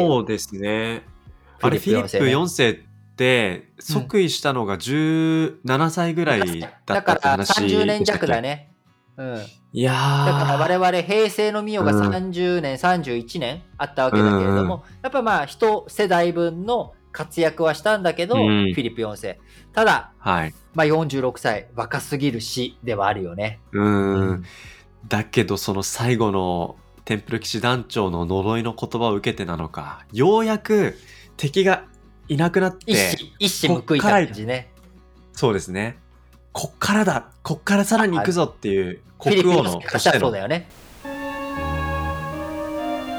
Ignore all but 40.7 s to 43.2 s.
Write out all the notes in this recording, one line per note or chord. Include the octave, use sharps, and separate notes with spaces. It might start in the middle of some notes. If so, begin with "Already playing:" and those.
C#4 C#5 A5
D#2 G#5
D#4 D5
C4 F5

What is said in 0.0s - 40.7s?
そうですね。あれ、フィリップ4世っ て、即位したのが17歳ぐらいだっただからって話30年弱だね。ね。うん。だいやー。から我々平成の御代が30年、31年あったわけだけれども、うんやっぱまあ一世代分の活躍はしたんだけど、うんフィリップ4世。ただ、はい。まあ46歳、若すぎる死ではあるよね。うん。だけどその最後のテンプル騎士団長の呪いの言葉を受けてなのか、ようやく敵がいなくなって、一矢、報いた感じね。そうですね。こっからだこっからさらに行くぞっていう国王のとしてのそうだよね。